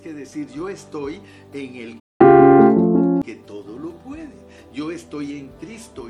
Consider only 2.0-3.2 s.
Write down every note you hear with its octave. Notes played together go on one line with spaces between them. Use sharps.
C#3 F4 G4
C#4
A3
F3
C#4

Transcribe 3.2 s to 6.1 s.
que todo lo puede. Yo estoy en Cristo